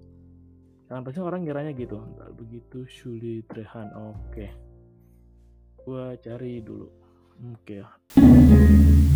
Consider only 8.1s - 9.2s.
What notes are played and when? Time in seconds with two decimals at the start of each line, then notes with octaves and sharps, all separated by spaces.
8.17 C#4
8.23 D#2 C#3 B3
8.49 G#3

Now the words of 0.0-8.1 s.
Jangan pasti orang kiranya gitu. Nggak begitu sulit Rehan. Oke. Gua cari dulu. Oke.